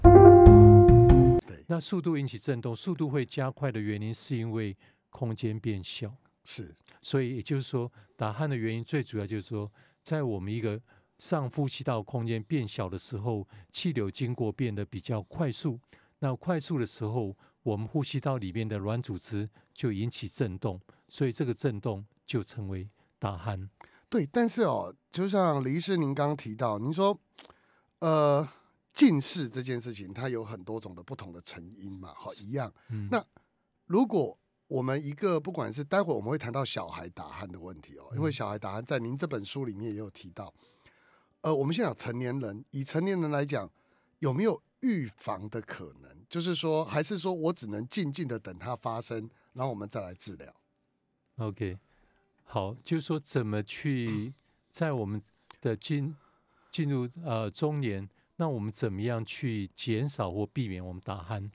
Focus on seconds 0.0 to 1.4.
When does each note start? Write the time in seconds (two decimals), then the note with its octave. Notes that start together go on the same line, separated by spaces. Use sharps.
0.04 G2 F4
0.15 G4
0.24 F4
0.46 G#2
0.88 A#2
1.09 C3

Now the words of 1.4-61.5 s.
对，那速度引起震动，速度会加快的原因是因为空间变小。是所以也就是说，打鼾的原因最主要就是说，在我们一个上呼吸道空间变小的时候，气流经过变得比较快速。那快速的时候，我们呼吸道里面的软组织就引起震动，所以这个震动就成为打鼾。对，但是哦，就像李医师您刚刚提到，您说，呃，近视这件事情，它有很多种的不同的成因嘛，好，一样。嗯那如果我们一个不管是待会我们会谈到小孩打鼾的问题哦，因为小孩打鼾在您这本书里面也有提到。呃，我们先讲成年人，以成年人来讲，有没有预防的可能？就是说，还是说我只能静静的等它发生，然后我们再来治疗？OK，好，就是说怎么去在我们的进进入呃中年，那我们怎么样去减少或避免我们打鼾？